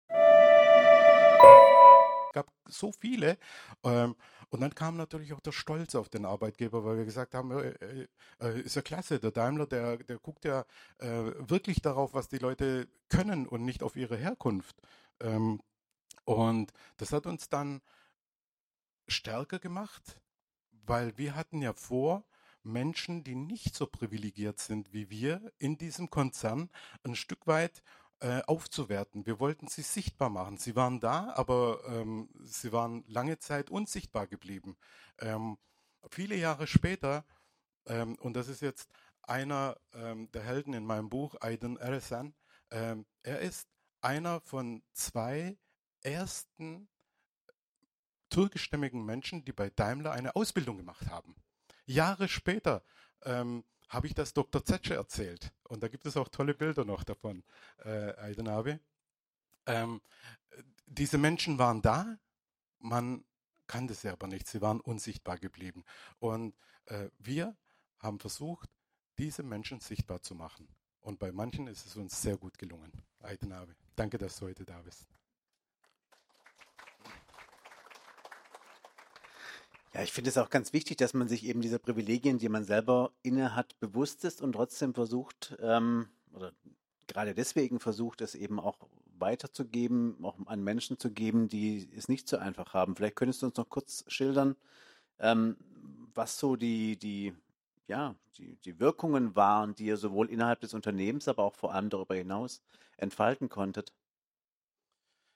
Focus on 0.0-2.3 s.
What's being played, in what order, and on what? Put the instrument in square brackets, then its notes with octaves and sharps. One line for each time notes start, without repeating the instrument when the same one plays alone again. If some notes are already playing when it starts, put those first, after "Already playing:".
[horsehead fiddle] D5 E5
[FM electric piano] C#5 B5